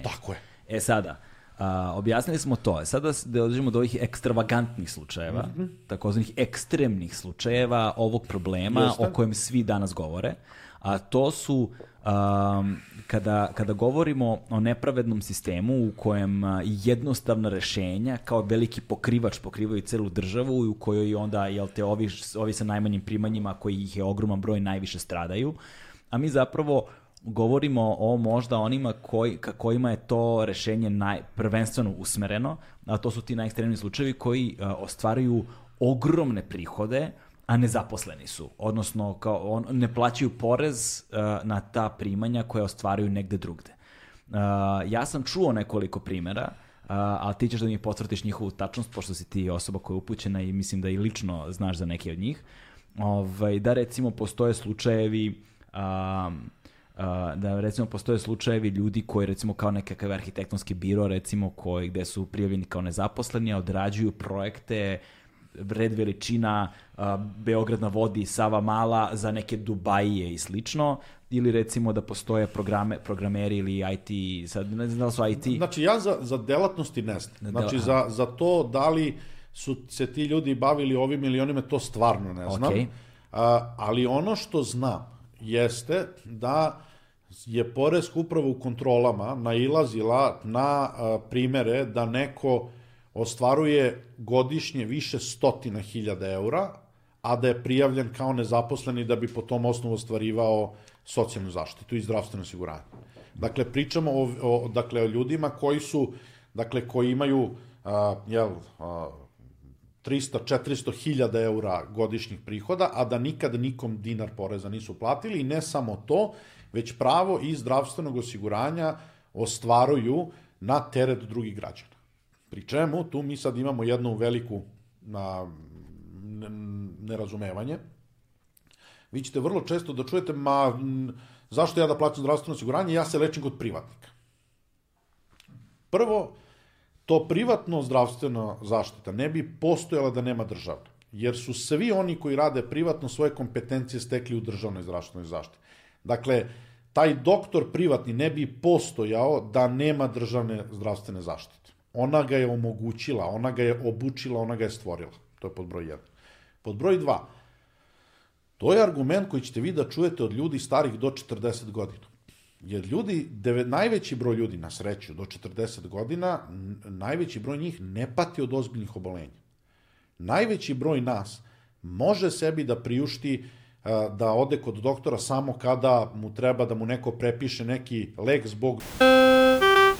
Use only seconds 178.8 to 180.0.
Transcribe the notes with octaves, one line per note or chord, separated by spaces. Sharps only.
C4
G4
G4